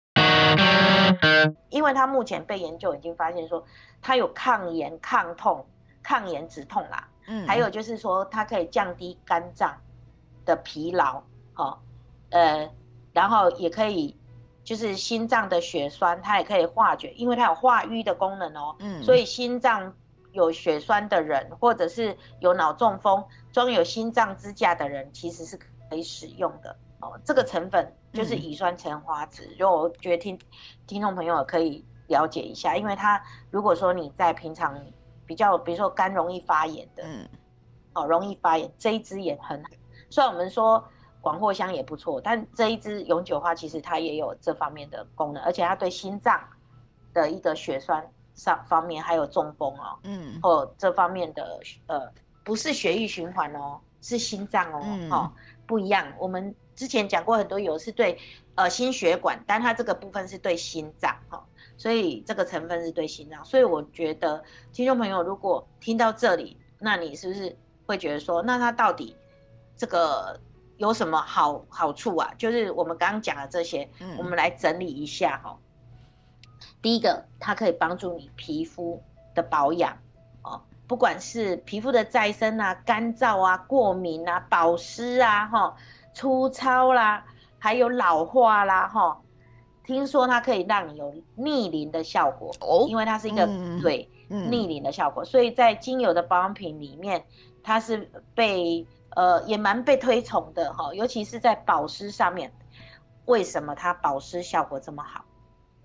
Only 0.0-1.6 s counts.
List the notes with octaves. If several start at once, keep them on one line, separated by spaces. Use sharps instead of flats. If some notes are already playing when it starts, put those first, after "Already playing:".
D#3 F#4
F#3 G3
D#3